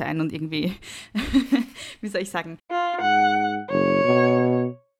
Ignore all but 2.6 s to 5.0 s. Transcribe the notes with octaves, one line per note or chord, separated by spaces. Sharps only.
F4
G#2 F#5
F#1 C#5
B2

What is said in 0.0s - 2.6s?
sein und irgendwie, wie soll ich sagen?